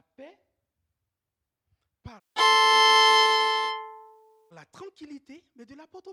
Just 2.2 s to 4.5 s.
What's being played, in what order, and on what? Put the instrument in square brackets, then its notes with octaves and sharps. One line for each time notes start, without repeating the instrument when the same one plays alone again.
[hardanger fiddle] A4 C6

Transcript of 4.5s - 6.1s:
la tranquillité, mais de l'apôtre